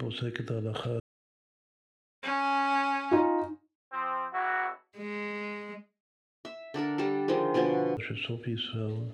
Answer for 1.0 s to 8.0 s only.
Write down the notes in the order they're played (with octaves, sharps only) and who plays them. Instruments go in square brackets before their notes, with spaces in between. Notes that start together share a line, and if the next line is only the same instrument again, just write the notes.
[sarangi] C#4
[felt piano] D#4 F4
[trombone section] F3 C4
G#1 E4 F#4
[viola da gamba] G#3
[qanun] E5
D3 D4 A4 A#4
G3 G4 A4
D3 D#3 F3 G#3
B2 D3 F3 B3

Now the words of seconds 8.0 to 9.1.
שסוף ישראל,